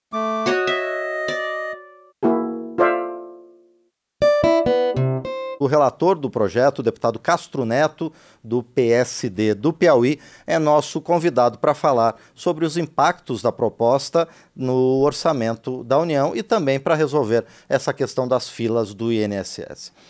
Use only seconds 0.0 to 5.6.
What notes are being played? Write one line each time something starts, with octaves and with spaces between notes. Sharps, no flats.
A3 D6
F#4 C#5 D#5
D#5 E5
D5
A#3 E4 F#4 G#4
F4 A4 C5 D5 E5 F5
D5
E4
B3
C3
C5